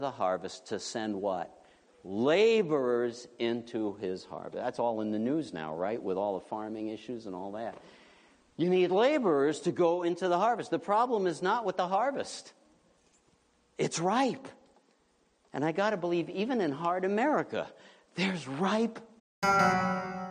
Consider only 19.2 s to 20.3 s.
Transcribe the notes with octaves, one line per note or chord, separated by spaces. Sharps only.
G3
F#3